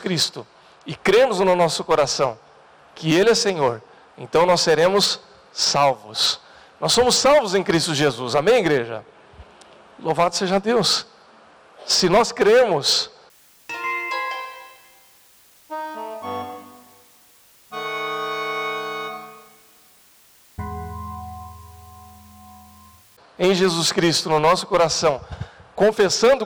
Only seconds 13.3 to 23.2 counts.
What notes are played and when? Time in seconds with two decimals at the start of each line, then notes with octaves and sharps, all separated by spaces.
13.69 F4 A#4 E7
13.84 C6 C7
14.11 C5 G#5 B5
14.31 G5
15.71 D#4
15.95 A3
16.23 G2 B3 C#6
17.72 D#3 A3 F#5 C#6 D#6
20.58 E2 G#2 G#3 F#5 B5 C6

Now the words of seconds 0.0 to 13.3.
Cristo e cremos no nosso coração que Ele é Senhor, então nós seremos salvos. Nós somos salvos em Cristo Jesus, amém, igreja? Louvado seja Deus. Se nós cremos